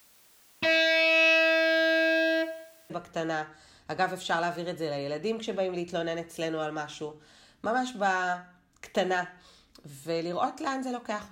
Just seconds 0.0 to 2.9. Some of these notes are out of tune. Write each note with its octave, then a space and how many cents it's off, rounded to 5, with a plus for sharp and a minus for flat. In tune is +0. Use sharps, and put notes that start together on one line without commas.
E4 -30